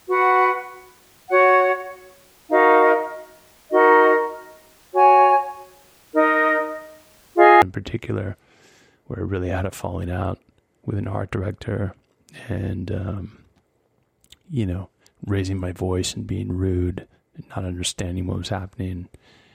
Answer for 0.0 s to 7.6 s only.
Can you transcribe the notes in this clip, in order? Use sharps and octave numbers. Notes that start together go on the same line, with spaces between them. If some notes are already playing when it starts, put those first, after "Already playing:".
F#4 B4 F#5
F#4 C#5 F#5
D#4 F#4 A#4 F5
D#4 F#4 A#4 D#5
F#4 C#5 G#5
D#4 A#4 D#5
F4 G#4 D#5 G#5